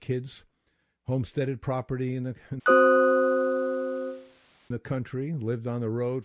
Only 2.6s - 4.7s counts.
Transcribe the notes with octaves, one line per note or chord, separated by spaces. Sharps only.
C4 F#4 C5 D#6 F#6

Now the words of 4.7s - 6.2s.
the country, lived on the road